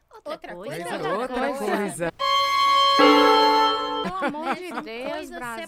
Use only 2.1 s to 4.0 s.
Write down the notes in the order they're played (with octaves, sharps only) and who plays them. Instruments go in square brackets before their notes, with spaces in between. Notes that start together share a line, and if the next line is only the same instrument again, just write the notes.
[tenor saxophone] C#5 [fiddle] C6
[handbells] D4 B4 C5 [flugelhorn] A4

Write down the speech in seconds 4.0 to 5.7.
Pelo amor de São Deus, coisas Brasil.